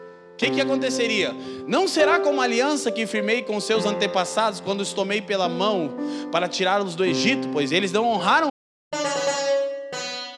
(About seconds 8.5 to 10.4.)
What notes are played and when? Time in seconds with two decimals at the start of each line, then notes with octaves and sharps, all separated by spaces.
8.93 D4
9.04 C#4
9.15 B3
9.27 C#4
9.93 B3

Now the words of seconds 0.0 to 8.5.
O que, que aconteceria? Não será como a aliança que firmei com seus antepassados quando os tomei pela mão para tirá-los do Egito, pois eles não honraram